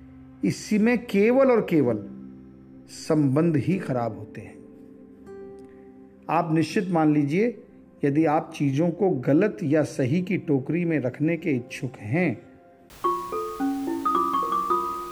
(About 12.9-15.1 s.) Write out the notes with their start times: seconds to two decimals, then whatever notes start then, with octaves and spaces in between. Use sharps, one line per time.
13.04 F4 C#6
13.32 A4
13.60 C#4
13.87 E4
14.05 D#6
14.15 F4 D6
14.34 C#6
14.43 A#4
14.52 D6
14.70 F4 D#6